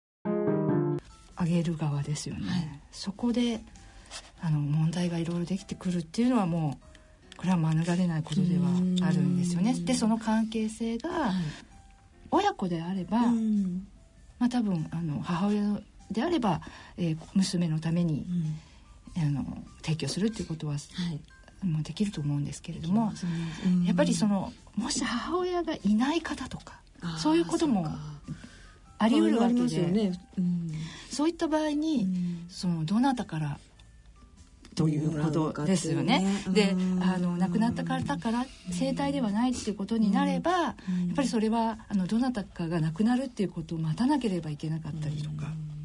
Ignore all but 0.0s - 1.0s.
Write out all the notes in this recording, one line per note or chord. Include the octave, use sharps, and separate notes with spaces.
F3 G#3
D#3 G3
D3 F3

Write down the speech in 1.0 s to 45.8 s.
あげる側ですよね、そこであの問題がいろいろできてくるっていうのはもうこれは免れないことではあるんですよね。でその関係性が、親子であれば、うん、まあ多分あの母親であれば、えー、娘のために、うん、あの提供するっていうことは、はい、もうできると思うんですけれども、やっぱりそのもし母親がいない方とかそういうこともあり得るわけで、ね。うん、そういった場合に、そのどなたからということですよね。で、あの亡くなった方から生体ではないっていうことになれば、やっぱりそれはあのどなたかが亡くなるっていうことを待たなければいけなかったりとか、